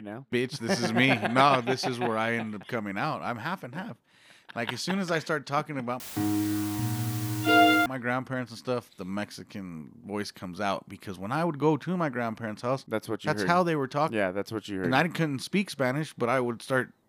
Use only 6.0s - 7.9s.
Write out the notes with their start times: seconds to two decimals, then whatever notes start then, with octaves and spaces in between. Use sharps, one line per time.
6.16 G#2
6.79 A#2
7.47 D#4 A4 B4 F5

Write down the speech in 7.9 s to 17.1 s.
my grandparents and stuff, the Mexican voice comes out because when I would go to my grandparents' house, That's what you that's heard. how they were talking. Yeah, that's what you heard. And I couldn't speak Spanish, but I would start,